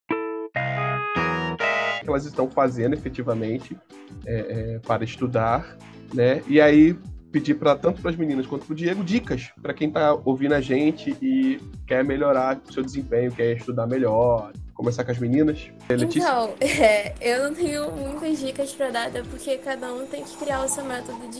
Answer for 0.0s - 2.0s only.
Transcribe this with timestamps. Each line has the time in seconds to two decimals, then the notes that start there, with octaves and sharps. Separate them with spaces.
0.11 E4 A4
0.56 C2 D#5 F5
0.77 G#4
1.16 E2 E3 F#3 A#4
1.60 G#3 A#4 D5 E5 F5